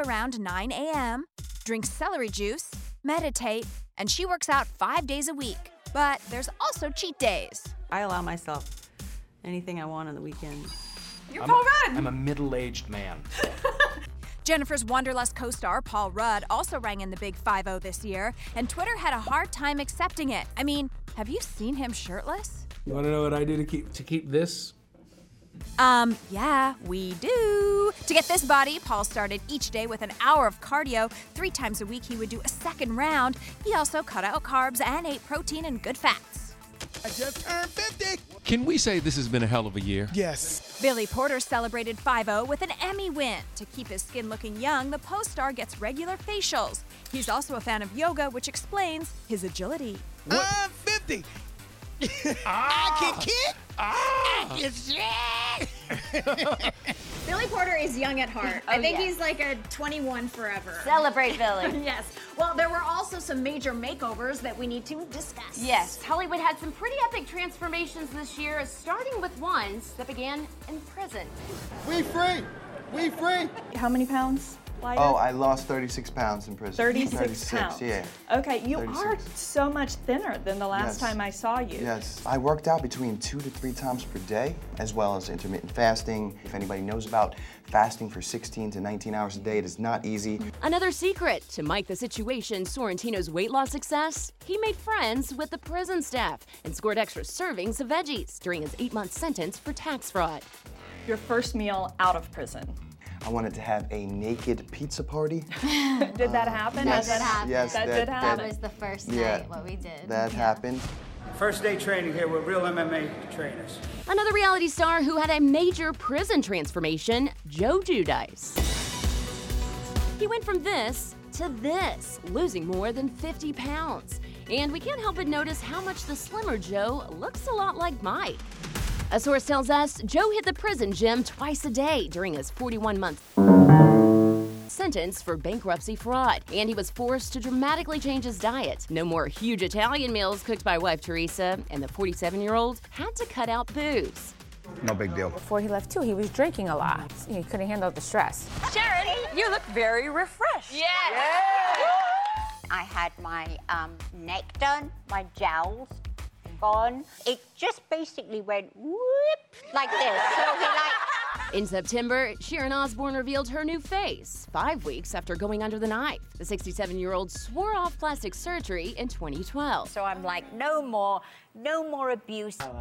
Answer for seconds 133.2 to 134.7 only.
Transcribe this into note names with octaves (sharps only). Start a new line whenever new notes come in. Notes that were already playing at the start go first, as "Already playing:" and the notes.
G2
F#2
D3
D#3
A2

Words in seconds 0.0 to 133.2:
around 9 a.m., drink celery juice, meditate, and she works out five days a week. But there's also cheat days. I allow myself anything I want on the weekends. You're I'm, Paul Rudd. I'm a middle-aged man. Jennifer's Wanderlust co star Paul Rudd also rang in the big 5 0 this year, and Twitter had a hard time accepting it. I mean, have you seen him shirtless? You want to know what I do to keep to keep this? Um, yeah, we do. To get this body, Paul started each day with an hour of cardio. Three times a week, he would do a second round. He also cut out carbs and ate protein and good fats. I just turned 50. Can we say this has been a hell of a year? Yes. Billy Porter celebrated 5 0 with an Emmy win. To keep his skin looking young, the Pose star gets regular facials. He's also a fan of yoga, which explains his agility. I'm 50. I can kick. Ah. I can shake. Billy Porter is young at heart. Oh, I think yeah. he's like a 21 forever. Celebrate, Billy. yes. Well, there were also some major makeovers that we need to discuss. Yes, Hollywood had some pretty epic transformations this year, starting with ones that began in prison. We free. We free. How many pounds? Lighter? Oh, I lost 36 pounds in prison. 36, pounds. yeah. Okay, you 36. are so much thinner than the last Yes. time I saw you. Yes, I worked out between two to three times per day, as well as intermittent fasting. If anybody knows about fasting for 16 to 19 hours a day, it is not easy. Another secret to Mike the Situation Sorrentino's weight loss success, he made friends with the prison staff and scored extra servings of veggies during his eight month sentence for tax fraud. Your first meal out of prison. I wanted to have a naked pizza party. did that um, happen? yes, That did happen. yes, that, that- did happen. That was the first Yeah, what we did. That happened. First day training here with real MMA trainers. Another reality star who had a major prison transformation, Joe Giudice. He went from this to this, losing more than 50 pounds. And we can't help but notice how much the slimmer Joe looks a lot like Mike. A source tells us Joe hit the prison gym twice a day during his 41 month